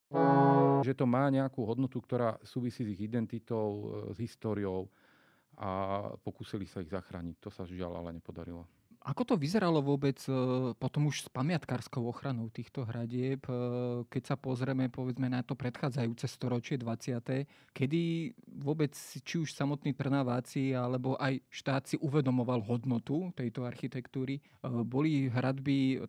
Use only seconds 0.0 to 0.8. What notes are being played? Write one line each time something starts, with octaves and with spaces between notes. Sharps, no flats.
C#3 E3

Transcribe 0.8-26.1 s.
že to má nejakú hodnotu, ktorá súvisí s ich identitou, e, s históriou a pokúsili sa ich zachrániť. To sa žiaľ ale nepodarilo. Ako to vyzeralo vôbec e, potom už s pamiatkárskou ochranou týchto hradieb, e, keď sa pozrieme povedzme na to predchádzajúce storočie 20. kedy vôbec či už samotní Trnaváci alebo aj štát si uvedomoval hodnotu tejto architektúry. E, boli hradby,